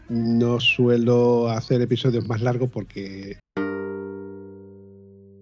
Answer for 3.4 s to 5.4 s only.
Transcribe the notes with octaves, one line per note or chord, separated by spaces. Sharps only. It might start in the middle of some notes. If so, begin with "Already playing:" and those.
G2 A#4